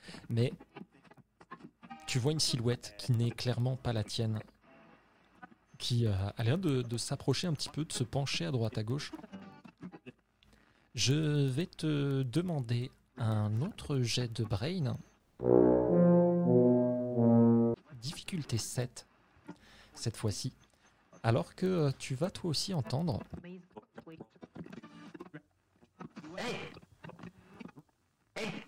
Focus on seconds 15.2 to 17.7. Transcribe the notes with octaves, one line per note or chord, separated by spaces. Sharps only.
B1
F3
B2
A#2